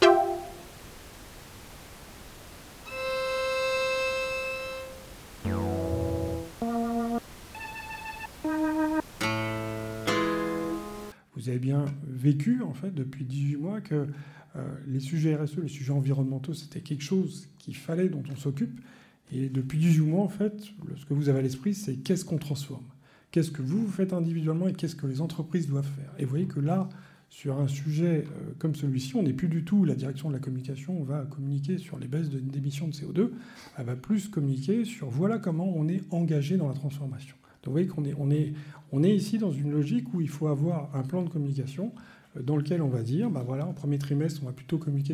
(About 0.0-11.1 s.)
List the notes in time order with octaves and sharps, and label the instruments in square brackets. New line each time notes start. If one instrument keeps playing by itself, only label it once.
[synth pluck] F4 G4 E5 G5
[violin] C5 E6
[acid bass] F#2 [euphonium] E3 [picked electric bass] A3
[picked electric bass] E2 A#2
[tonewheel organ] A#3
A5
D#4
[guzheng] A2 A3
[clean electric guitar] E3 [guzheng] G#3 F4 G#4